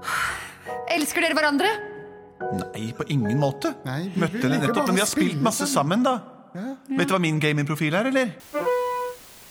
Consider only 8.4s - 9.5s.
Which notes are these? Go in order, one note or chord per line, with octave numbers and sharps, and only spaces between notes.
D4
F3
B4